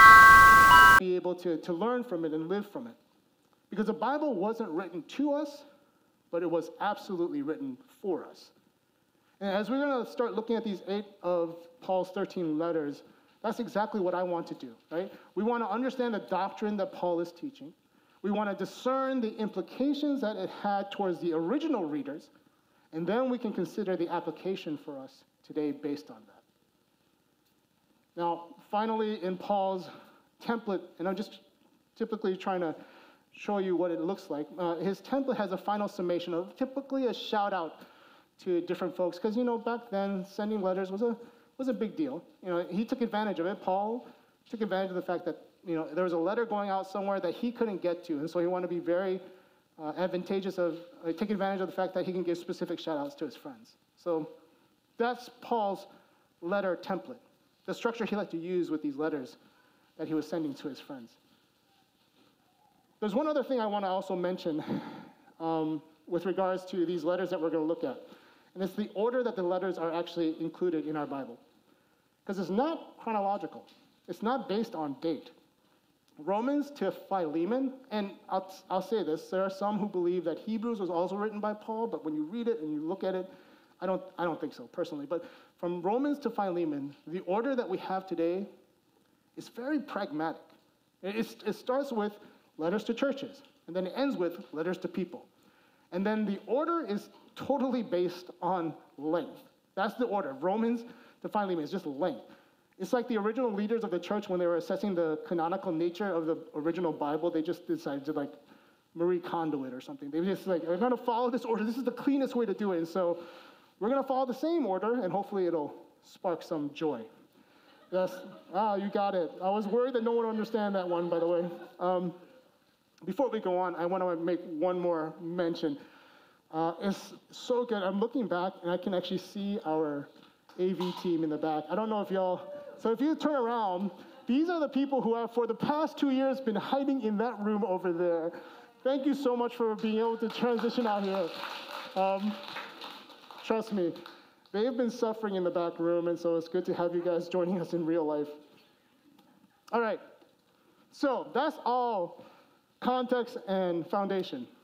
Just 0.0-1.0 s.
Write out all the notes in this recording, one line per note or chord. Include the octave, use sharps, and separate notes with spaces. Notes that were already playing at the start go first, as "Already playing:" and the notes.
Already playing: C#6 E6 G6 B6
B5 E6 G6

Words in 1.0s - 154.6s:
be able to, to learn from it and live from it. Because the Bible wasn't written to us, but it was absolutely written for us. And as we're going to start looking at these eight of Paul's 13 letters, that's exactly what I want to do, right? We want to understand the doctrine that Paul is teaching. We want to discern the implications that it had towards the original readers, and then we can consider the application for us today based on that. Now, finally, in Paul's template, and I'm just typically trying to show you what it looks like, uh, his template has a final summation of typically a shout out to different folks because you know back then sending letters was a was a big deal. You know, he took advantage of it. Paul took advantage of the fact that you know there was a letter going out somewhere that he couldn't get to, and so he wanted to be very uh, advantageous of uh, take advantage of the fact that he can give specific shout outs to his friends. So that's Paul's letter template, the structure he liked to use with these letters that he was sending to his friends. There's one other thing I want to also mention um, with regards to these letters that we're going to look at. And it's the order that the letters are actually included in our Bible. Because it's not chronological, it's not based on date. Romans to Philemon, and I'll, I'll say this there are some who believe that Hebrews was also written by Paul, but when you read it and you look at it, I don't, I don't think so personally. But from Romans to Philemon, the order that we have today is very pragmatic. It, it starts with letters to churches, and then it ends with letters to people. And then the order is totally based on length. That's the order. Romans to Philemon is just length. It's like the original leaders of the church when they were assessing the canonical nature of the original Bible, they just decided to like Marie Kondo it or something. They were just like, we're gonna follow this order. This is the cleanest way to do it. And so we're gonna follow the same order and hopefully it'll spark some joy. Yes, ah, you got it. I was worried that no one would understand that one, by the way. Um, before we go on, I want to make one more mention. Uh, it's so good. I'm looking back and I can actually see our AV team in the back. I don't know if y'all, so if you turn around, these are the people who have, for the past two years, been hiding in that room over there. Thank you so much for being able to transition out here. Um, trust me, they've been suffering in the back room, and so it's good to have you guys joining us in real life. All right, so that's all context and foundation.